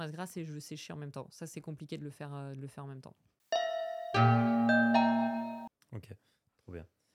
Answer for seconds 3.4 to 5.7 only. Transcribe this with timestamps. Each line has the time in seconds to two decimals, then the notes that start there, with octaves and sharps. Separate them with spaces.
3.52 E5 F5
4.14 A#2 G4
4.69 D#5 G6
4.94 E5 G5 A#5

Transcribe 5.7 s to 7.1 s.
Ok, trop bien.